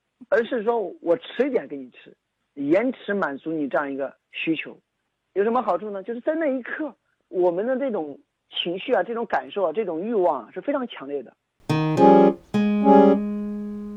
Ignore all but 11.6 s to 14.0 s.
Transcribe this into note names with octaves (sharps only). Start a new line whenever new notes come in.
D#3
F3 G3 C#4 G#4
G#3
G3 C#4 G#4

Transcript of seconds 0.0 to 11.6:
而是说我迟一点给你吃，延迟满足你这样一个需求，有什么好处呢？就是在那一刻，我们的这种情绪啊、这种感受啊、这种欲望啊是非常强烈的。